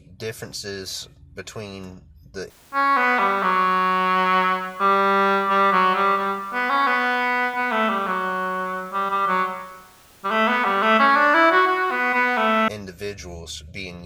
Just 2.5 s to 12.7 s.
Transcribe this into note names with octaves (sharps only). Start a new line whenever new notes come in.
C#4
B3
G3
F#3
G3
G3
F#3
G3
G3
B3
C#4
B3
B3
A3
G3
F#3
G3
G3
F#3
G3
A3
B3
G3
A3
C#4
D4
E4
F#4
F#4
B3
B3
A3